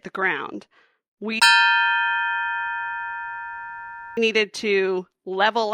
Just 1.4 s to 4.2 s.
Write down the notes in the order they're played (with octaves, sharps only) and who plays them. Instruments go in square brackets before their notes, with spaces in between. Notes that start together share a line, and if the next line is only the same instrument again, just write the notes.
[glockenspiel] A#5 F6 G6 A6 D#7 G7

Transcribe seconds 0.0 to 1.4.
the ground. We